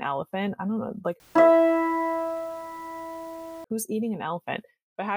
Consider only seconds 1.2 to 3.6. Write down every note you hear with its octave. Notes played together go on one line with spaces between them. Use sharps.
E4 E5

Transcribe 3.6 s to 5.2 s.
who's eating an elephant, but how